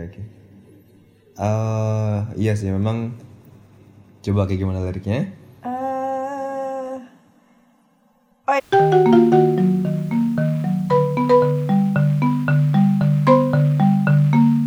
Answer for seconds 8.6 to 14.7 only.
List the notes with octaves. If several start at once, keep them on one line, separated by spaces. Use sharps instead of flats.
G4 G5
D#3
F#4 F#5
A#3
F4 F5
D#3 F#4 F#5
F#3
D#3
A#3
D#3
F#3
D3 B4 B5
B3
B4 B5
D3
G3
D3
B3
D3
G3
D3
B3 C5 C6
D3
G3
D3
A#3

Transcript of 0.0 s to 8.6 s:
oke. Eh, iya sih memang coba kayak gimana liriknya? Oh